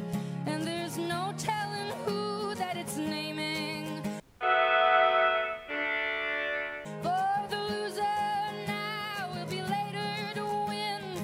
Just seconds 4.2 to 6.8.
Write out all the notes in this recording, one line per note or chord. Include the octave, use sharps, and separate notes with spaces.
F#3 A3 B3 F#4 E5
D2 A3 D4